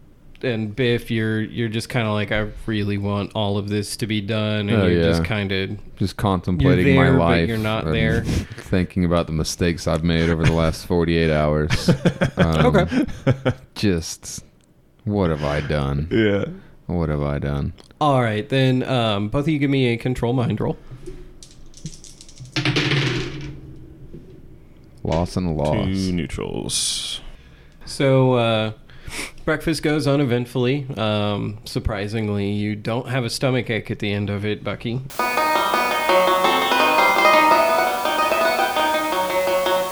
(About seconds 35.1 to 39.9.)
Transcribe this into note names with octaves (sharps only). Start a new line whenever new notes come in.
B3
D#4
G3
B3
D#4
F#3
F#3
C4 A4
C4
B4
D#3
G3 C5
G3 C5
D#5
D#4
B3 E5
B3
F#5
G3
D#4 G5
B3 D#5
E5
B3 F#5
B3 G5
D#4 G5
D#4
F#3
F#3
F#3
F#3